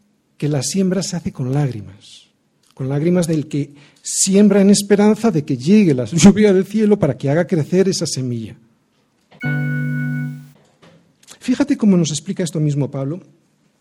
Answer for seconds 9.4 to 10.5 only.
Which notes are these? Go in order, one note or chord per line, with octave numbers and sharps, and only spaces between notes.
D3 B3 F#6 C#7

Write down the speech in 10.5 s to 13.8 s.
Fíjate cómo nos explica esto mismo Pablo.